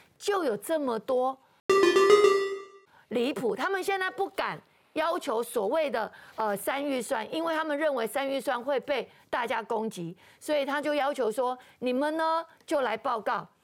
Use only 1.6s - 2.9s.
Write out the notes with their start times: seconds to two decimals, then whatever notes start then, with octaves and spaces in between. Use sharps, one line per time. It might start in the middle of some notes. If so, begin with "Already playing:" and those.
1.70 G4
1.83 F4
1.97 G4
2.10 G#4
2.23 G4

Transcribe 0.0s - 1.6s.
就有这么多